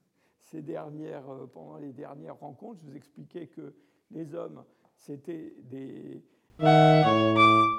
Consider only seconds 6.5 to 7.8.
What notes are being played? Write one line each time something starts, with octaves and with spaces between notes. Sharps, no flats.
D#3 E5 F#5
A2 C#5
D6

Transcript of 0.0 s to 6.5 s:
ces dernières, euh, pendant les dernières rencontres. Je vous expliquais que les hommes, c'était des,